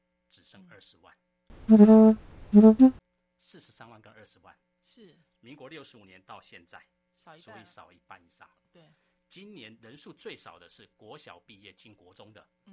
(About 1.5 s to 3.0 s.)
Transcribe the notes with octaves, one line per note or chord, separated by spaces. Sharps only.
A3
G#3
A3
G#3
A3
C4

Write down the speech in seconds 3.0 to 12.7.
四十三万跟二十万。是民国六十五年到现在，少一，所以少一半以上。对，今年人数最少的是国小毕业进国中的，